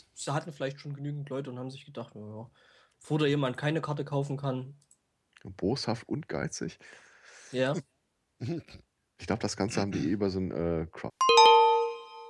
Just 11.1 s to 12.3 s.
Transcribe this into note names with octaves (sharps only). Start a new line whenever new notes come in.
C6
A#4
A5
A#4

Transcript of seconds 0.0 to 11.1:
Sie hatten vielleicht schon genügend Leute und haben sich gedacht, ja, ja, bevor da jemand keine Karte kaufen kann, Boshaft und geizig. ja, Ich glaube, das Ganze haben die eh über so ein äh, äh,